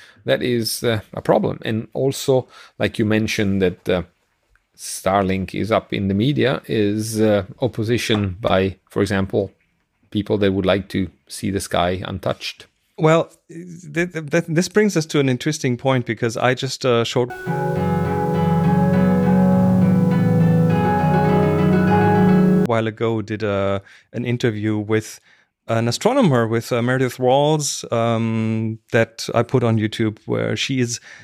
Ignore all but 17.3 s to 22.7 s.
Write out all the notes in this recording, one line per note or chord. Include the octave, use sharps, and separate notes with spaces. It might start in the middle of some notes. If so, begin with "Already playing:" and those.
Already playing: F#4
C#3 E3
F#2
C#3 E3
F#2 E4
C#3 F#3 C#4
F#2 B3
C#3 F#3
A2
E3
A2 B3
E3 A4
F#2 G#4
F#4
D#3 F#3 G#4
F#4
F#2 D#4 E4
D#4
D#3 F#3 E4
F#4
G#2 G#4
F#4
F#3 E4
F#4